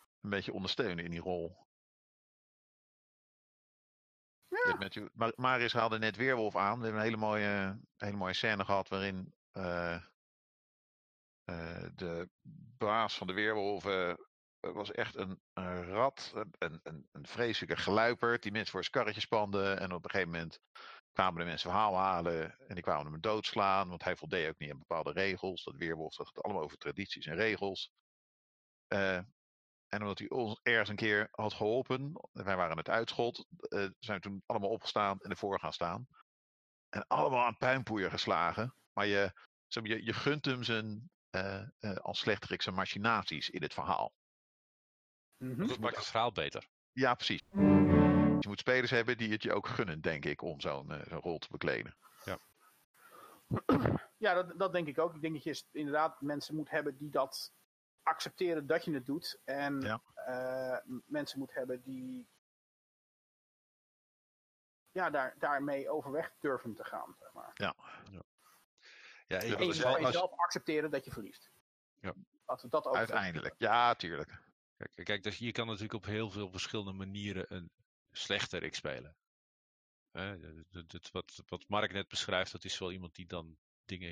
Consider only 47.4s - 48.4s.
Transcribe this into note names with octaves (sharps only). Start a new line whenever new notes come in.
F#2 D3 G3
F2 D3 F#3 A3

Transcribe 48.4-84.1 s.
Je moet spelers hebben die het je ook gunnen, denk ik, om zo'n eh, zo'n rol te bekleden. Ja, dat, dat denk ik ook. Ik denk dat je inderdaad mensen moet hebben die dat accepteren dat je het doet. En Ja. eh, mensen moet hebben die ja, daar, daarmee overweg durven te gaan. Zeg maar. Ja. Ja, Ja, En je moet als- jezelf accepteren dat je verliest. Ja. Dat ook Uiteindelijk. Ja, tuurlijk. Kijk, kijk dus je kan natuurlijk op heel veel verschillende manieren een slechterik spelen. Dat- dat- dat- wat, wat Mark net beschrijft, dat is wel iemand die dan dingen